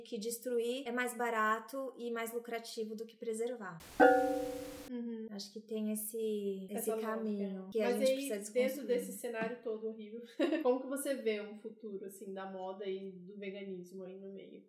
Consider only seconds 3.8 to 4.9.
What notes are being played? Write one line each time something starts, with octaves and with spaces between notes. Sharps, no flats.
C#4 D4 B4 C5 D#5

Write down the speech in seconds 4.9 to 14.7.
Uhum. Acho que tem esse, esse Essa caminho lógica. que a Mas gente aí, precisa dentro desse cenário todo horrível, como que você vê um futuro, assim, da moda e do veganismo aí no meio?